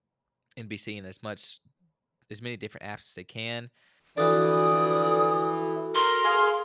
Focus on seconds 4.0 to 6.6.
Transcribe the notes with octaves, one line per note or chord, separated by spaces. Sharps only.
D3 E3 F3 F#4 A4 D5 D#6
A#4 A#5 C6
G#4 F5